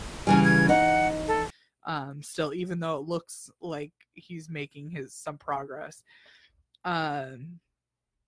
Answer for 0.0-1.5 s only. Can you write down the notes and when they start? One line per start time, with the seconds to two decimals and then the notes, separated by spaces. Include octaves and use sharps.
0.27 C#3 E3 G3 G#5
0.44 G#6
0.69 D#4 F#5
1.28 A4